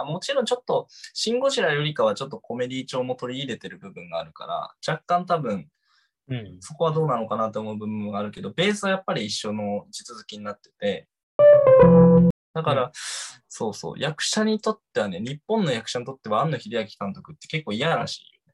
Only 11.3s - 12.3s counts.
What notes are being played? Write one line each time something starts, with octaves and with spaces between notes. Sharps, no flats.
D5
C#5
C5
C2 C3 F3 B4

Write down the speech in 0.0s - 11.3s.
もちろんちょっと、シン・ゴジラよりかはちょっとコメディ調も取り入れてる部分があるから、若干多分、うん。そこはどうなのかなと思う部分があるけど、ベースはやっぱり一緒の地続きになってて、